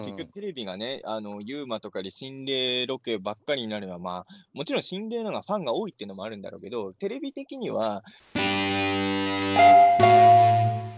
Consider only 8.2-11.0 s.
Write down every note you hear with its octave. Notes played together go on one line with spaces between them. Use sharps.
D4 G4
F5 G#5
A2 F#4 F5